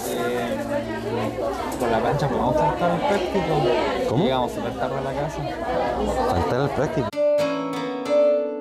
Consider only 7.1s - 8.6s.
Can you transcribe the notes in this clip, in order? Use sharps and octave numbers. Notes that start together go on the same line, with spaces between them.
D4
E3 A#3 C#4 E4
A#3 B3
D4 A4